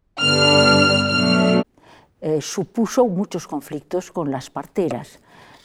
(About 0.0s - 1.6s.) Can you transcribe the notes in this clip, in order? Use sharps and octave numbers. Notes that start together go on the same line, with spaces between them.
G2 D3 G3 B3 D4 F6
B2 F#3 A3 D4 F6